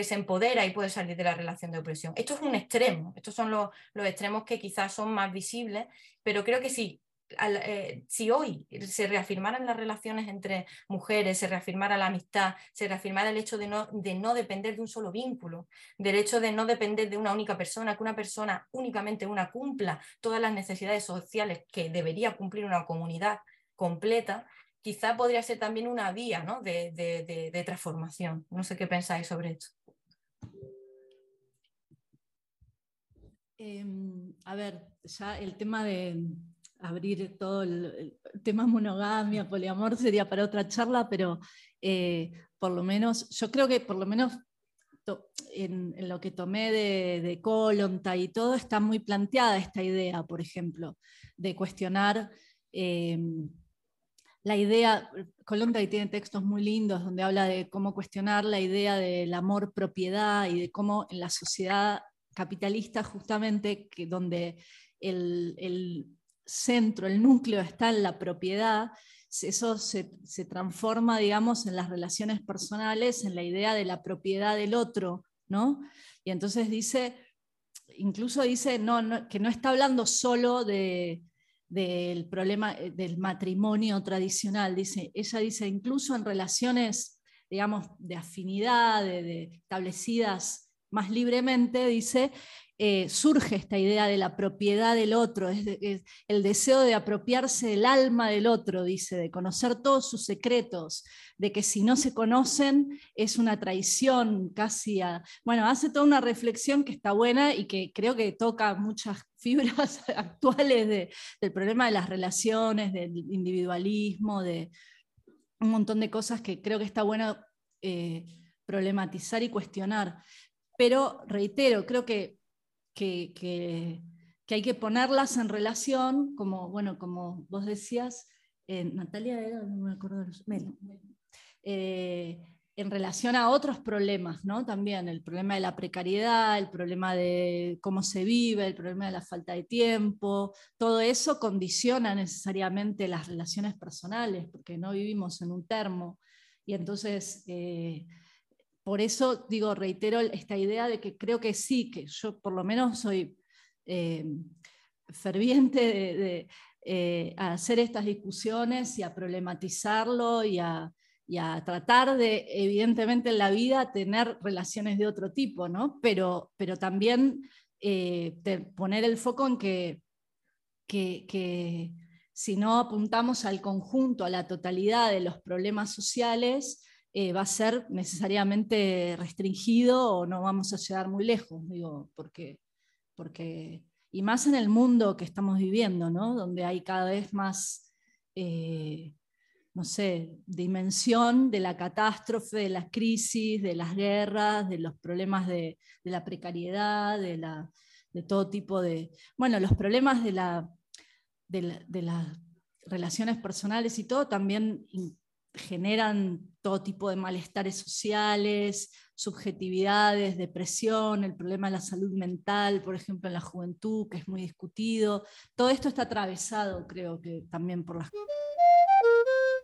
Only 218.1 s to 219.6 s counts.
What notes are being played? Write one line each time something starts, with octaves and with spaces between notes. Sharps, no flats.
G#4
D5
F5
G5
A#4
C5